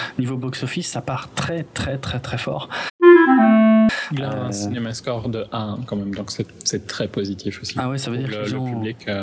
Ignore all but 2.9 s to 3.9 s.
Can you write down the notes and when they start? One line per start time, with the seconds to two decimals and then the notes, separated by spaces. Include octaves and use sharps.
3.02 F4
3.14 E4
3.26 C4
3.38 A3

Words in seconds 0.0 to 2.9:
niveau box office, ça part très très très très fort.